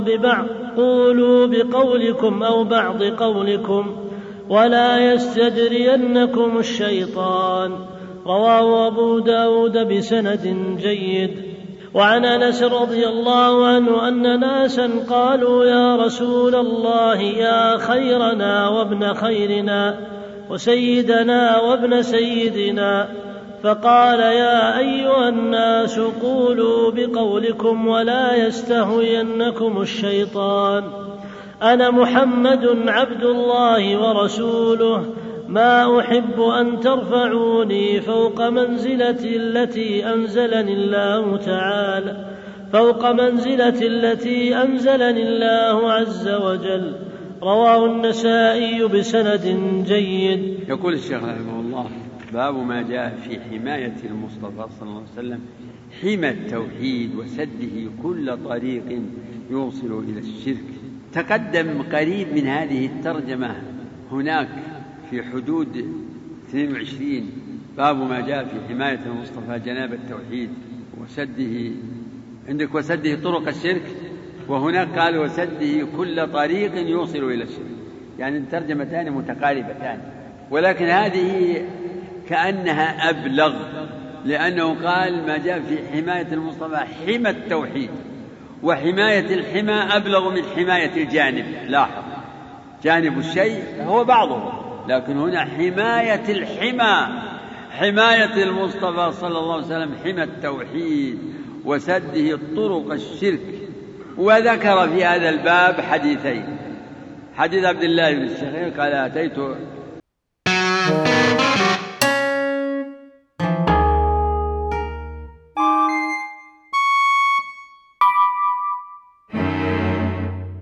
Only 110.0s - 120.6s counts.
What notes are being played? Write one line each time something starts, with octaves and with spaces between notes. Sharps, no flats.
F#3
D#3
A2 B3
C4 C#4
G3 F#4 G4
C#4
E3 F3
D2 D#3 A#3 G#4
A#4
D#4 G#5 C6 D6
C7
C#6
B5 D6
F#2 D#3 A3